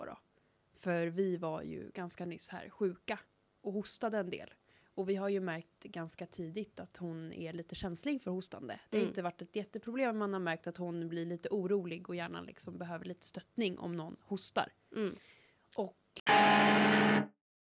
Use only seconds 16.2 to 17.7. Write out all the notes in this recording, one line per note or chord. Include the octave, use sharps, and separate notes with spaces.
G#2 D3 G#3 A3 G4 G#5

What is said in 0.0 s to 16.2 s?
då. För vi var ju ganska nyss här sjuka och hostade en del. Och vi har ju märkt ganska tidigt att hon är lite känslig för hostande. Det har Mm. inte varit ett jätteproblem, men man har märkt att hon blir lite orolig och gärna liksom behöver lite stöttning om någon hostar. Mm. Och